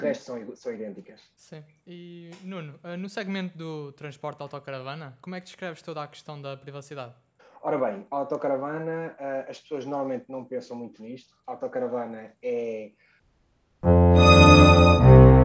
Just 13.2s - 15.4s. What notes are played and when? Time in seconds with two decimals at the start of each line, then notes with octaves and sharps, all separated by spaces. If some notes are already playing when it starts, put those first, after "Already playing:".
13.84 F2
14.15 D#2 D4 D#6
15.02 C2 C3